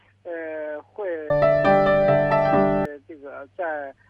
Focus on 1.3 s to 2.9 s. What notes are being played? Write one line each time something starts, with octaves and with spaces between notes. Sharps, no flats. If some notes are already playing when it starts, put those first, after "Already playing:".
Already playing: D3 D5
E5
G3 D4 D5 G5
D5
D3 E5
E5 A5
G5
G3 D4 E5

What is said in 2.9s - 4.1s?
这个在